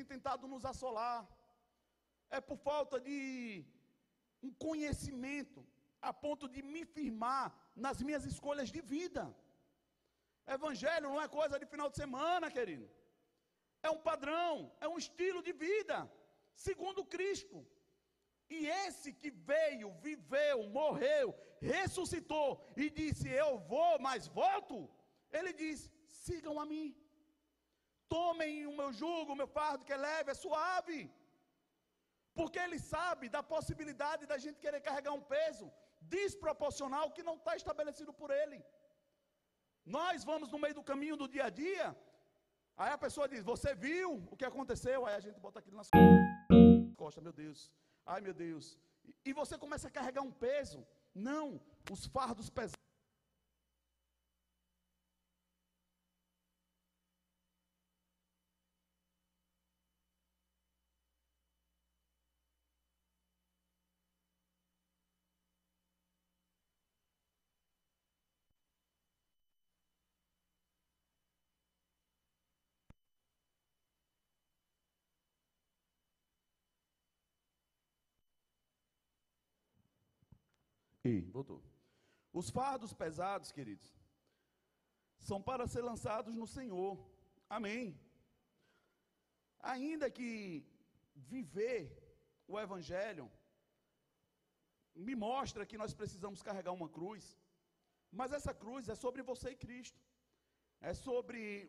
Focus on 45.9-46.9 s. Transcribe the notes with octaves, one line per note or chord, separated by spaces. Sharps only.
F2 D#3 F#3 A#3 G#5
F2 D#3 F#3 A#3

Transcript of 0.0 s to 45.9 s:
tentado nos assolar é por falta de um conhecimento a ponto de me firmar nas minhas escolhas de vida. Evangelho não é coisa de final de semana, querido. É um padrão, é um estilo de vida, segundo Cristo. E esse que veio, viveu, morreu, ressuscitou e disse: Eu vou, mas volto. Ele diz: Sigam a mim. Tomem o meu jugo, o meu fardo que é leve, é suave. Porque ele sabe da possibilidade da gente querer carregar um peso desproporcional que não está estabelecido por ele. Nós vamos no meio do caminho do dia a dia. Aí a pessoa diz: Você viu o que aconteceu? Aí a gente bota aquilo nas